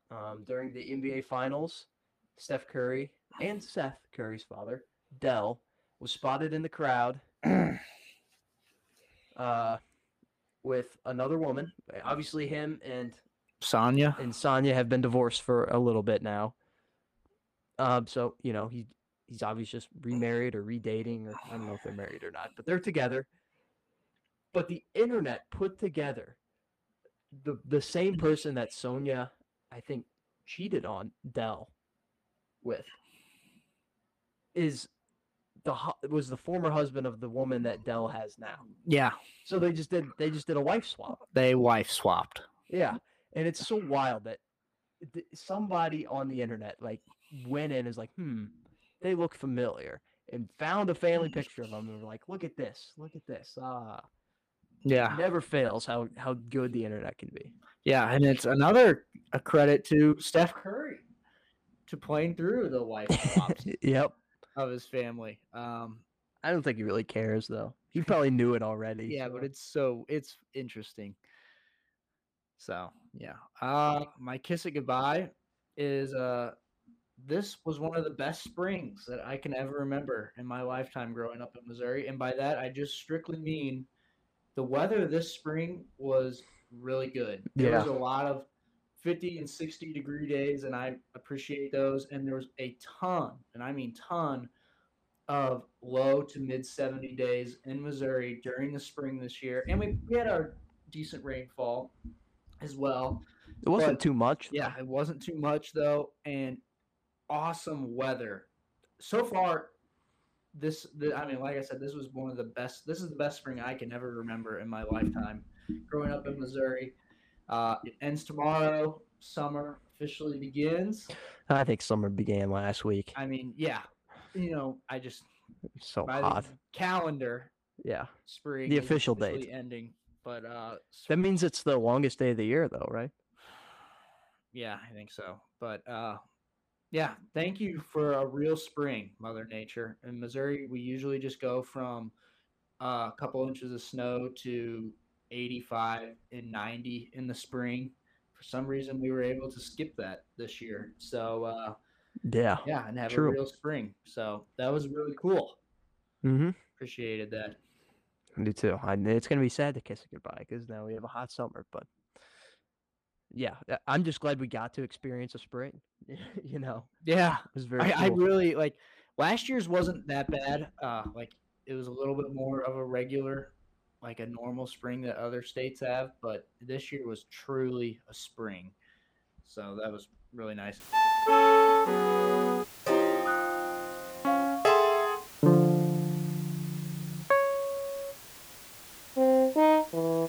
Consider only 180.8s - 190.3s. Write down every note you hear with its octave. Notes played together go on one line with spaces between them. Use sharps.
A5
C#4 A4 A5
F#3 B3 G#4
F3 C4 D#4 E4 G4 C#5
D#6 F#6
C#4 F5 C#6
G#4 A4 E5 F#5 G5 A5 C6
D3 F3
C#5
C4
D#4
E3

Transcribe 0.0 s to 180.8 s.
Um, during the NBA Finals, Steph Curry and Seth Curry's father, Dell, was spotted in the crowd uh, with another woman. Obviously, him and Sonya. and Sonya have been divorced for a little bit now. Um, so you know he he's obviously just remarried or redating, or I don't know if they're married or not, but they're together. But the internet put together the the same person that Sonya, I think, cheated on Dell with is the was the former husband of the woman that Dell has now. Yeah. So they just did they just did a wife swap. They wife swapped. Yeah, and it's so wild that th- somebody on the internet like went in and is like, hmm, they look familiar, and found a family picture of them and were like, look at this, look at this. Ah, Yeah. never fails how how good the internet can be. Yeah, and it's another a credit to Steph Curry to playing through the wife swaps yep. Of his family. Um, I don't think he really cares though. He probably knew it already. yeah, so- but it's so it's interesting. So yeah, uh, my kiss it goodbye is uh, this was one of the best springs that I can ever remember in my lifetime growing up in Missouri, and by that I just strictly mean the weather this spring was really good. There was a lot of 50 and 60 degree days, and I appreciate those. And there was a ton, and I mean ton, of low to mid 70 days in Missouri during the spring this year. And we, we had our decent rainfall as well. it wasn't but- too much. Yeah, it wasn't too much though, and awesome weather. So far, this the, I mean, like I said, this was one of the best. This is the best spring I can ever remember in my lifetime. Growing up in Missouri, uh, it ends tomorrow. Summer officially begins. I think summer began last week. I mean, yeah, you know, I just It's so hot. calendar Yeah. spring. The official date. ending, but uh, That means it's the longest day of the year though, right? Yeah, I think so. But uh yeah, thank you for a real spring, Mother Nature. In Missouri, we usually just go from uh, a couple inches of snow to 85 and 90 in the spring. For some reason, we were able to skip that this year. So uh, Yeah. yeah, and have True. a real spring. So that was really cool. Mm-hmm. Appreciated that. I do too. I, it's gonna be sad to kiss it goodbye because now we have a hot summer. But yeah, I'm just glad we got to experience a spring. you know, Yeah, it was very. I, I really like last year's wasn't that bad. Uh, like it was a little bit more of a regular, like a normal spring that other states have, but this year was truly a spring. So that was really nice.